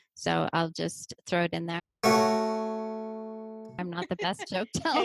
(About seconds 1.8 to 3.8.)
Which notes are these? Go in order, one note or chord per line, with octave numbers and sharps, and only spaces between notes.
A3 C#4 F#4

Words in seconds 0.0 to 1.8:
So I'll just throw it in there.